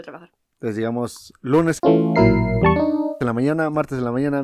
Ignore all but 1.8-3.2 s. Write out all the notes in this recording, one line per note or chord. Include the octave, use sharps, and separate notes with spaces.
E3 A3 C#4 F4
A1 A#2 F#3 E4 A#4 C7
E2 G3 A5 C#6
D4 D#4